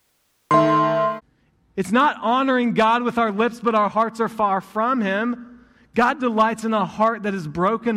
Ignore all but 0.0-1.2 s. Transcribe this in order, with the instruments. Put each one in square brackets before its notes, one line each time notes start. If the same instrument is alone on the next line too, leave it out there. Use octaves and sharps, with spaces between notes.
[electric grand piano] D#3 A3 [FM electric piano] E5 C6